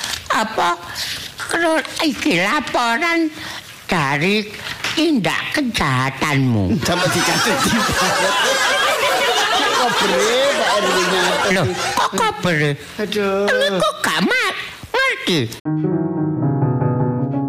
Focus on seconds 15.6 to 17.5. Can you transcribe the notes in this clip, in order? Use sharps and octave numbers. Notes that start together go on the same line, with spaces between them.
D#3
F#3
E3
D#3
B2
C#3
B2
B2
B2
C#3
C#4